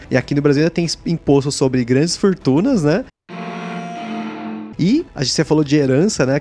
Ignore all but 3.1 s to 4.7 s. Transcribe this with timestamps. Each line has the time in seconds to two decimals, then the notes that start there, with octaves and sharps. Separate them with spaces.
3.30 F3 F#3 A3 A#3
3.96 G#2 A3 D#4 F4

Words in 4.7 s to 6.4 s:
E a gente falou de herança, né?